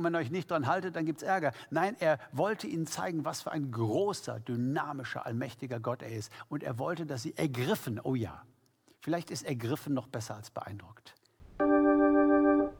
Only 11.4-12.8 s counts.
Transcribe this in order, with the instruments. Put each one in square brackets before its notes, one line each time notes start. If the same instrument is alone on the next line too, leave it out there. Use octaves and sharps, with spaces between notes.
[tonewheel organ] D4 G4